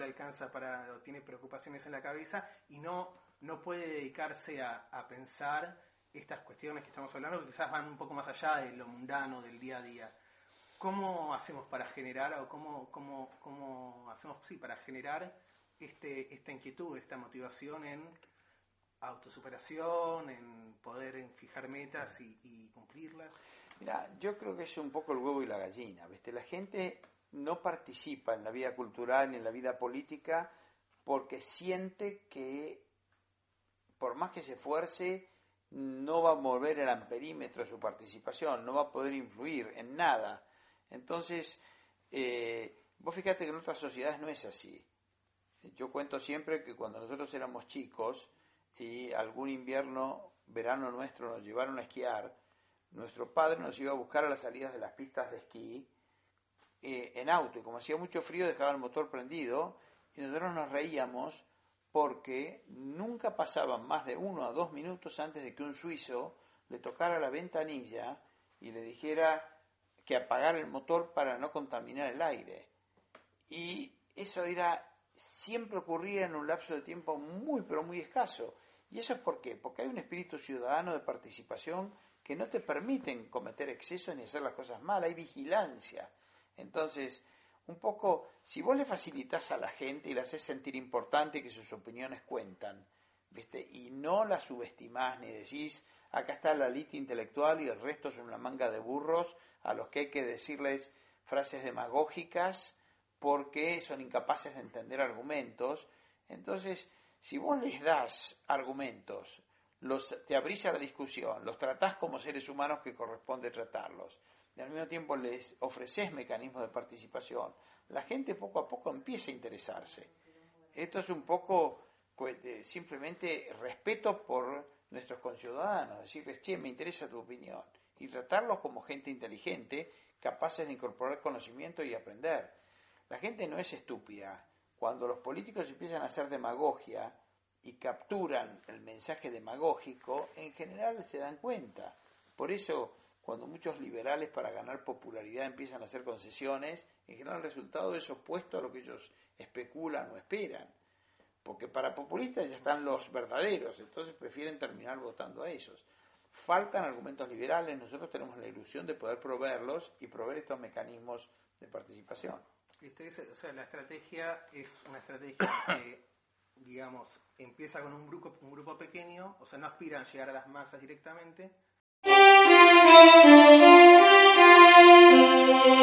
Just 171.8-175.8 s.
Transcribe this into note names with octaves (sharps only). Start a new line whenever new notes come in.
G4
F4
E4
D4
F4
G4
F4
C4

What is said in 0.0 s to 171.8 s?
le alcanza para, o tiene preocupaciones en la cabeza, y no no puede dedicarse a, pensar estas cuestiones que estamos hablando, que quizás van un poco más allá de lo mundano, del día a día. ¿Cómo hacemos para generar, o cómo, cómo, cómo hacemos sí, para generar este, esta inquietud, esta motivación en autosuperación, en poder fijar metas y, cumplirlas? Mira, yo creo que es un poco el huevo y la gallina, ¿viste? La gente no participa en la vida cultural ni en la vida política porque siente que por más que se esfuerce, no va a mover el amperímetro de su participación, no va a poder influir en nada. Entonces, eh, vos fíjate que en otras sociedades no es así. Yo cuento siempre que cuando nosotros éramos chicos y algún invierno, verano nuestro, nos llevaron a esquiar, nuestro padre nos iba a buscar a las salidas de las pistas de esquí eh, en auto y como hacía mucho frío dejaba el motor prendido y nosotros nos reíamos porque nunca pasaban más de uno a dos minutos antes de que un suizo le tocara la ventanilla y le dijera que apagara el motor para no contaminar el aire. Y eso era, siempre ocurría en un lapso de tiempo muy, pero muy escaso. ¿Y eso es por qué? Porque hay un espíritu ciudadano de participación que no te permiten cometer excesos ni hacer las cosas mal, hay vigilancia. Entonces, un poco, si vos le facilitas a la gente y le haces sentir importante que sus opiniones cuentan, ¿viste? y no la subestimás ni decís, acá está la lista intelectual y el resto son una manga de burros a los que hay que decirles frases demagógicas porque son incapaces de entender argumentos, entonces, si vos les das argumentos, te abrís a la discusión, los tratás como seres humanos que corresponde tratarlos, y al mismo tiempo les ofreces mecanismos de participación, la gente poco a poco empieza a interesarse. Esto es un poco pues, simplemente respeto por nuestros conciudadanos, decirles, che, me interesa tu opinión, y tratarlos como gente inteligente, capaces de incorporar conocimiento y aprender. La gente no es estúpida. Cuando los políticos empiezan a hacer demagogia y capturan el mensaje demagógico, en general se dan cuenta. Por eso cuando muchos liberales para ganar popularidad empiezan a hacer concesiones, en general el resultado es opuesto a lo que ellos especulan o esperan. Porque para populistas ya están los verdaderos, entonces prefieren terminar votando a esos. Faltan argumentos liberales, nosotros tenemos la ilusión de poder proveerlos y proveer estos mecanismos de participación. o sea, la estrategia es una estrategia que, digamos, empieza con un grupo, un grupo pequeño, o sea, no aspiran a llegar a las masas directamente,